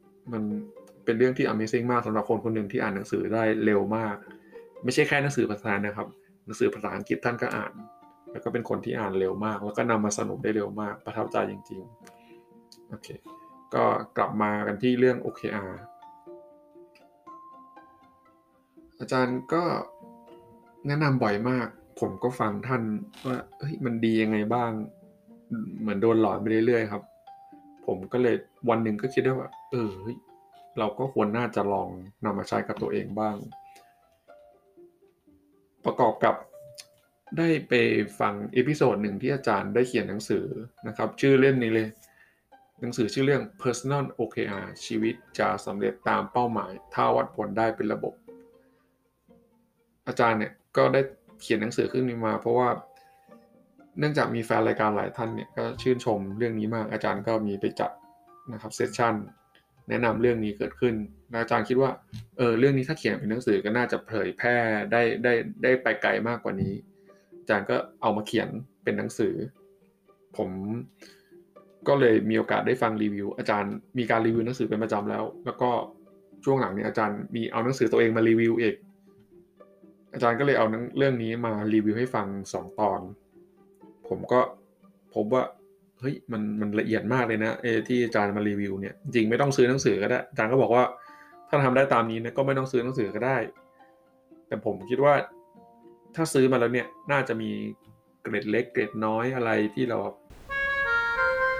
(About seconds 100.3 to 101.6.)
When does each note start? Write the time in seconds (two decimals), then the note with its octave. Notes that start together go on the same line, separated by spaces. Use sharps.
100.50 C#5
100.68 C#5
100.86 A#4
101.17 C5
101.40 C5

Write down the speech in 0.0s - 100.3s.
มัน เป็นเรื่องที่ Amazing มากสำหรับคนคนหนึ่งที่อ่านหนังสือได้เร็วมาก ไม่ใช่แค่หนังสือภาษานะครับหนังสือภาษาอังกฤษท่านก็อ่านแล้วก็เป็นคนที่อ่านเร็วมาก แล้วก็นำมาสรุปได้เร็วมาก ประทับใจจริงๆโอเคก็ กลับมากันที่เรื่อง OKR อาจารย์ก็แนะนำบ่อยมากผมก็ฟังท่านว่าเฮ้ยมันดียังไงบ้างเหมือนโดนหลอนไปเรื่อยๆครับผมก็เลยวันหนึ่งก็คิดได้ว่า เออเราก็ควรน่าจะลองนำมาใช้กับตัวเองบ้างประกอบกับได้ไปฟังเอพิโซดหนึ่งที่อาจารย์ได้เขียนหนังสือนะครับ ชื่อเล่มนี้เลย หนังสือชื่อเรื่อง personal OKR ชีวิตจะสำเร็จตามเป้าหมาย ถ้าวัดผลได้เป็นระบบ อาจารย์เนี่ยก็ได้เขียนหนังสือขึ้นนี้มา เพราะว่าเนื่องจากมีแฟนรายการหลายท่านเนี่ยก็ชื่นชมเรื่องนี้มากอาจารย์ก็มีไปจัดนะครับเซสชั่นแนะนำเรื่องนี้เกิดขึ้นอาจารย์คิดว่าเออเรื่องนี้ถ้าเขียนเป็นหนังสือก็น่าจะเผยแพร่ได้ได้ได้ไปไกลมากกว่านี้อาจารย์ก็เอามาเขียนเป็นหนังสือผมก็เลยมีโอกาสได้ฟังรีวิว อาจารย์มีการรีวิวหนังสือเป็นประจำแล้ว แล้วก็ช่วงหลังเนี่ยอาจารย์มีเอาหนังสือตัวเองมารีวิวเองอาจารย์ก็เลยเอาเรื่องนี้มารีวิวให้ฟังสองตอนผมก็พบว่าเฮ้ยมันมันละเอียดมากเลยนะเอที่อาจารย์มารีวิวเนี่ยจริงไม่ต้องซื้อหนังสือก็ได้อาจารย์ก็บอกว่าถ้าทำได้ตามนี้นะก็ไม่ต้องซื้อหนังสือก็ได้แต่ผมคิดว่าถ้าซื้อมาแล้วเนี่ยน่าจะมีเกร็ดเล็กเกร็ดน้อยอะไรที่เรา